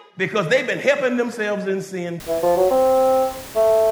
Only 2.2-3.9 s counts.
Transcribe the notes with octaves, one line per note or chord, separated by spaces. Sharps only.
E3
F3
F#3
C4
A3